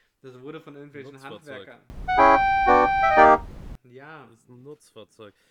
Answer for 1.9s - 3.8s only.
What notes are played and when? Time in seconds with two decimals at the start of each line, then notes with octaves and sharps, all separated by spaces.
2.08 F#5
2.17 C#4 E4 G#4 G5
2.67 B3 D4 F#4
3.03 E5
3.10 D#5
3.17 A#3 D#4 G4 D5